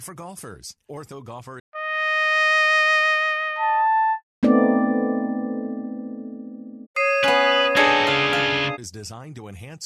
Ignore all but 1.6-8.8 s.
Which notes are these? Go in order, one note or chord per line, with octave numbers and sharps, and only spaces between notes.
D#5
A5
A3 B3 C4 D#4 D5
C#5 D#6 C7 D#7
B3 C#4 B4
D4 D#4 F#4 G#4 A4 G#6 C7
C#3 F4 F5
F5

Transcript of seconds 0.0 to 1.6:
for golfers. OrthoGolfer